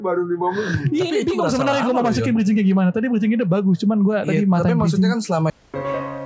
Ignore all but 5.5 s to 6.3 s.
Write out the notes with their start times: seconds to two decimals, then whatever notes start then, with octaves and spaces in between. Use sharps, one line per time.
5.74 C#3 C5
5.85 C#5
5.94 C5 D#5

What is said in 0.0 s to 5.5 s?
tapi- baru lima menit. Iya Tapi ini itu bingung sebenarnya gue mau masukin Jon. bridgingnya gimana. Tadi bridgingnya udah bagus, cuman gue tadi Iya, mata tapi maksudnya kan selama